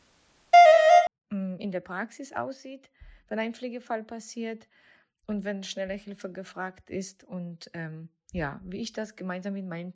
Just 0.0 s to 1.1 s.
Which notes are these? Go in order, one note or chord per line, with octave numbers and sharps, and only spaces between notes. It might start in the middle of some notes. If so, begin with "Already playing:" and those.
F5
D#5
E5
D#5
F5